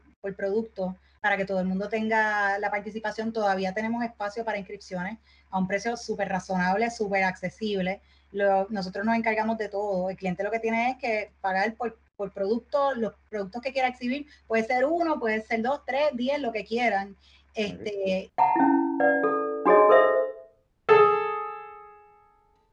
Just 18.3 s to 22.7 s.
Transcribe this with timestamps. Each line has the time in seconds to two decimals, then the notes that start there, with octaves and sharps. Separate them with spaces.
18.38 F#5 A5 A#5
18.56 C#4 E4
19.00 B4 D5 F#5
19.23 A4
19.66 D4 F#4 G#4 C#5 D#5
19.89 A4 A#4 C5 E5
20.89 G#4 A4